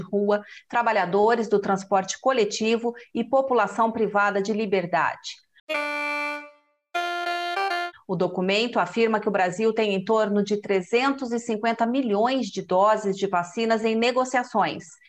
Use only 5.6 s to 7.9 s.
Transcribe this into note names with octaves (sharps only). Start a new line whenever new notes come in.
D#4
D4
F4
F4
G4
F4